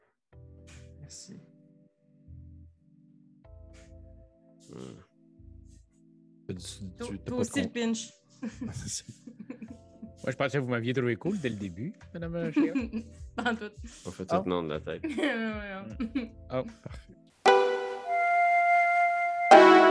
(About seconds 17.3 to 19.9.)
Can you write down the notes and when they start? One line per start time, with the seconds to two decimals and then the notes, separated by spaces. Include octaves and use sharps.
17.46 G4 B4
18.05 F5
19.51 D#3 G#3 E4 F#4 G5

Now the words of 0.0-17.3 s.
Merci. Hmm. Toi, t'as aussi, le pinch. Moi, je pensais que vous m'aviez trouvé cool dès le début, Madame Chia. Pas en tout. On fait tout le nom de la tête. Oh.